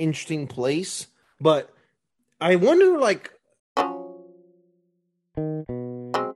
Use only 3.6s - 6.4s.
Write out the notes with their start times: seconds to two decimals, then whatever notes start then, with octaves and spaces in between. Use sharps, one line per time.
3.77 F3 F#3 C#4
5.37 D#3
5.69 B2
6.14 F#3 G#3 C4